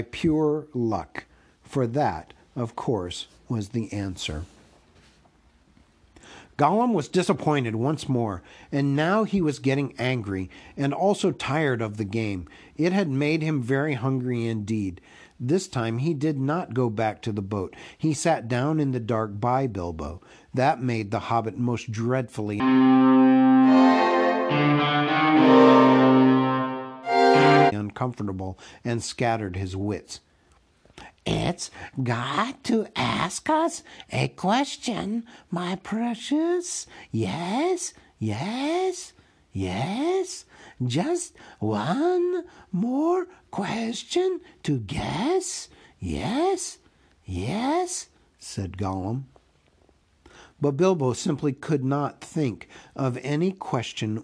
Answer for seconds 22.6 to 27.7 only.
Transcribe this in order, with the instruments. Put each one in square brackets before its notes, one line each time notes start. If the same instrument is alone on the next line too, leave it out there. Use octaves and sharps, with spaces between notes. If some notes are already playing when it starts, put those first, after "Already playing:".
Already playing: [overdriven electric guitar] C3
[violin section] A3 C4 F4 C5 D#5
[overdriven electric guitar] D3
D3
D#3
[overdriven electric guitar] C3 [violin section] A3 C4 D#4 A#4 D5
[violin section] C4 G4 A#4 F5
[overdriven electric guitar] D3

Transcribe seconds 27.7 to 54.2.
uncomfortable and scattered his wits. It's got to ask us a question, my precious. Yes, yes, yes. Just one more question to guess. Yes, yes, said Gollum. But Bilbo simply could not think of any question